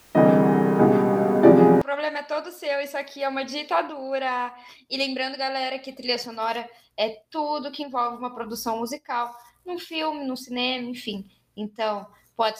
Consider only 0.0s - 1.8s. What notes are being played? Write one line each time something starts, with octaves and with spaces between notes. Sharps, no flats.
E1 D2 C3 E3 G3 D#5
C#2 B2 G3
F#1 E2 C3 F3 G#3 D5
G#4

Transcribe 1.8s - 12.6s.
problema é todo seu. Isso aqui é uma ditadura. E lembrando, galera, que trilha sonora é tudo que envolve uma produção musical, num filme, no cinema, enfim. Então, pode